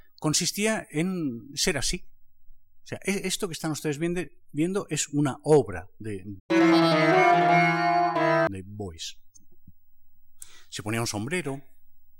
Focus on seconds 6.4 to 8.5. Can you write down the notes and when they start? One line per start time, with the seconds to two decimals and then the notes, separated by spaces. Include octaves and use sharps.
6.50 F#3 E4
6.60 F3
6.72 E3
6.82 E3
6.91 D#3 D#4
7.01 E4
7.12 G3 F#4
7.22 F4
7.33 E3
7.41 D#3
7.48 E3
8.15 D#3 E4